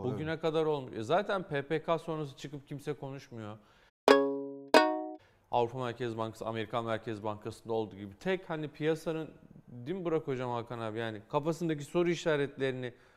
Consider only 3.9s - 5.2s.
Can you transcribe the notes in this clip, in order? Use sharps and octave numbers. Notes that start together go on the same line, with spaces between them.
C#3 C#5
D#4 F#4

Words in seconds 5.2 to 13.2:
Avrupa Merkez Bankası, Amerikan Merkez Bankası'nda olduğu gibi. Tek hani piyasanın, değil mi Burak Hocam Hakan abi yani kafasındaki soru işaretlerini